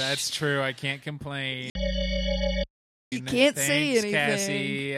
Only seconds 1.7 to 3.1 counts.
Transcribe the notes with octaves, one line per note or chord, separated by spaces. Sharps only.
G#1 F#3 C#5 D5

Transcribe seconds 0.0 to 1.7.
That's true. I can't complain.